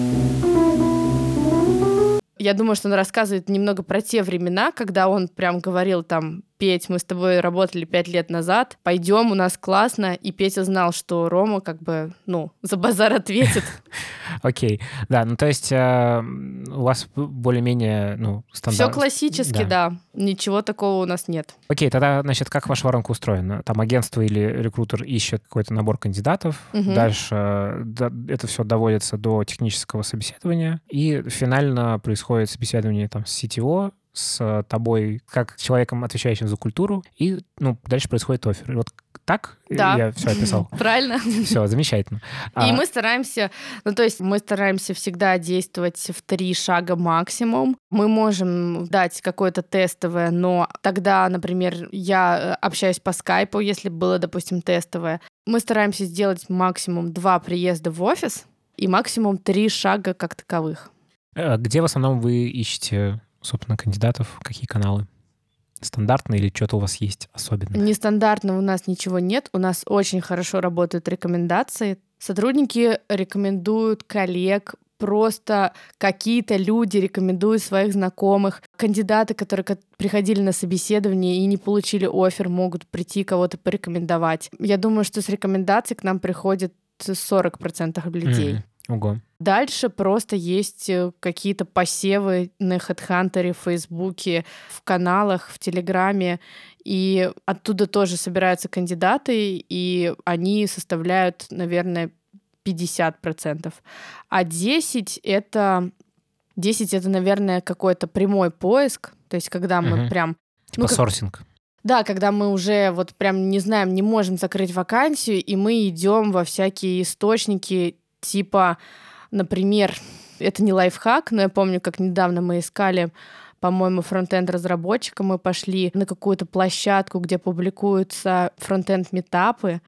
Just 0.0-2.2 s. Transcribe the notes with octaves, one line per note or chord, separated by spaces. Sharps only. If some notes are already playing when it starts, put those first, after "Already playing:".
Already playing: B2
C2
C2 F4
E4
D#4
B2
E4
C2
C2 D4
D#4
E4
F4
B2 F#4
G4
B2 G#4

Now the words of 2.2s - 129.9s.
я думаю, что он рассказывает немного про те времена, когда он прям говорил там Петь, мы с тобой работали пять лет назад, пойдем, у нас классно. И Петя знал, что Рома как бы, ну, за базар ответит. Окей, да, ну то есть э, у вас более-менее, ну, стандарт. Все классически, да. Ничего такого у нас нет. Окей, тогда, значит, как ваша воронка устроена? Там агентство или рекрутер ищет какой-то набор кандидатов, дальше это все доводится до технического собеседования, и финально происходит собеседование там с CTO, с тобой как человеком, отвечающим за культуру, и ну, дальше происходит офер. И вот так да. я все описал. Правильно. Все, замечательно. И а... мы стараемся, ну то есть мы стараемся всегда действовать в три шага максимум. Мы можем дать какое-то тестовое, но тогда, например, я общаюсь по скайпу, если было, допустим, тестовое. Мы стараемся сделать максимум два приезда в офис и максимум три шага как таковых. Э, где в основном вы ищете собственно, кандидатов? Какие каналы? Стандартно или что-то у вас есть особенное? Нестандартно у нас ничего нет. У нас очень хорошо работают рекомендации. Сотрудники рекомендуют коллег, просто какие-то люди рекомендуют своих знакомых. Кандидаты, которые приходили на собеседование и не получили офер, могут прийти кого-то порекомендовать. Я думаю, что с рекомендаций к нам приходит 40% людей. Mm. Ого. Дальше просто есть э, какие-то посевы на HeadHunter, в Фейсбуке, в каналах, в Телеграме, и оттуда тоже собираются кандидаты, и они составляют, наверное, 50%. А 10— это 10 это, наверное, какой-то прямой поиск, то есть когда мы угу. прям... Типа ну, сорсинг. Да, когда мы уже вот прям не знаем, не можем закрыть вакансию, и мы идем во всякие источники типа, например, это не лайфхак, но я помню, как недавно мы искали по-моему, фронтенд разработчика, мы пошли на какую-то площадку, где публикуются фронтенд метапы.